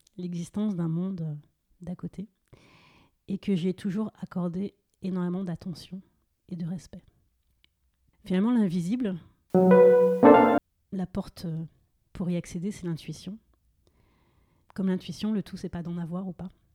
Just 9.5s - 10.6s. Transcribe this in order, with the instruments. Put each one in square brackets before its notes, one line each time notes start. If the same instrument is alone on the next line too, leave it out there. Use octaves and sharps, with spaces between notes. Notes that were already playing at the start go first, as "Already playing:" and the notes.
[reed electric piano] F#3
B4
A#3 C4 D4 A4 C5
F5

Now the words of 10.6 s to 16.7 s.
la porte pour y accéder, c'est l'intuition. Comme l'intuition, le tout, c'est pas d'en avoir ou pas,